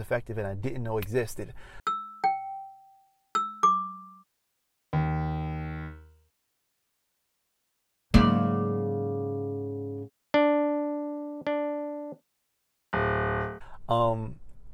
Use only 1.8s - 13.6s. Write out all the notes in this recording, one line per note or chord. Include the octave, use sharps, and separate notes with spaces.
E6
G5
E6
D6
D#2
G#2 C#3 F#3 A#3 D5
D4
D4
D1